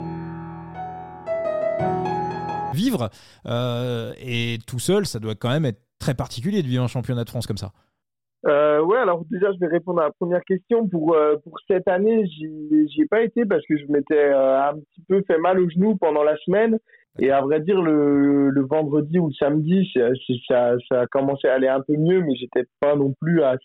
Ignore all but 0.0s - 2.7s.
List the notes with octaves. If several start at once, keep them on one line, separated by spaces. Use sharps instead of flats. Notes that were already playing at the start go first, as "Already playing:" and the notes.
Already playing: E2 B2 F#3 G#5
F#5
E5
D#5
E5
E2 B2 F#3 F#5
G#5
G#5
G#5